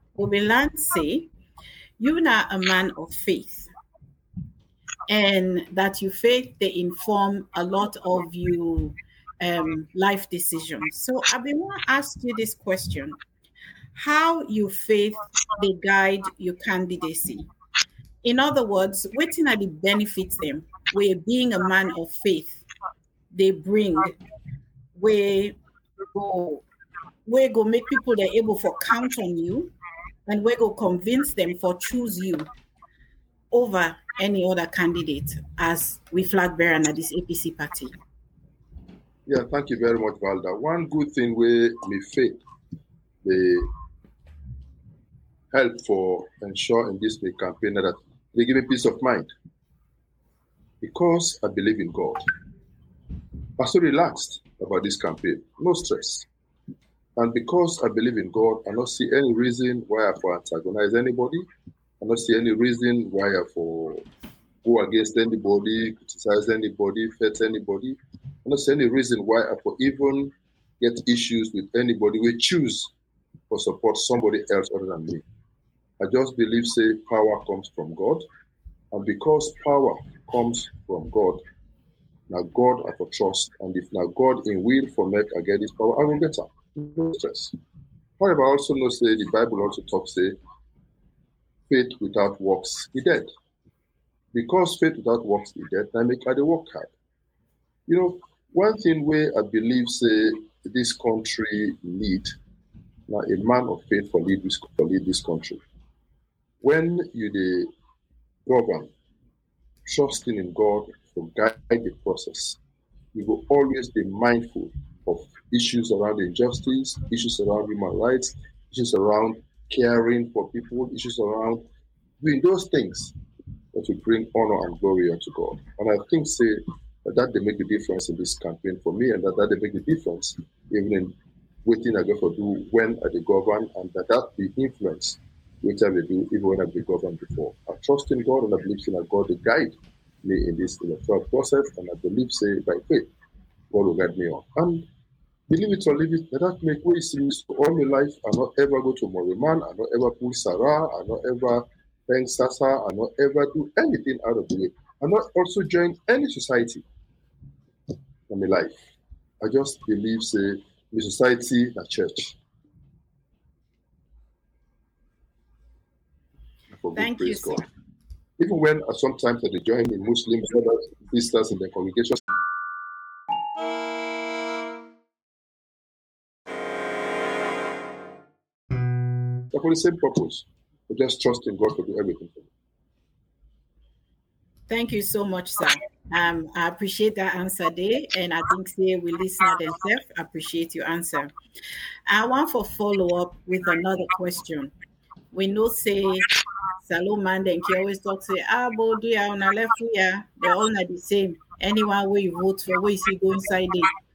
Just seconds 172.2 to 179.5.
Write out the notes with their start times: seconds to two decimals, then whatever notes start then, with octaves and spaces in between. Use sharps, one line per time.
172.28 D6 F6 F#6
173.29 G#5 A5 F7
173.57 A#3 E4
176.47 F#2 D3 D#3 G#3 C4 F4
178.71 B2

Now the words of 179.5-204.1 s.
for the same purpose. I just trust in God to do everything for. Thank you so much, sir. Um, I appreciate that answer there, and I think say we listen themselves appreciate your answer. I want for follow up with another question. We know say Salomon and he always talk say ah but do on the left here they're all not the same. Anyone where you vote for, where you see go inside it.